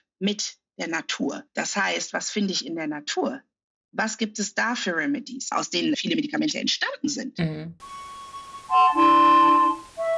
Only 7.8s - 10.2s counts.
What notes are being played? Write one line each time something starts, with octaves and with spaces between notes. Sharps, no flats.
C#6
F#5 A5 C6
D4 E4 A5 C6
E5 C#6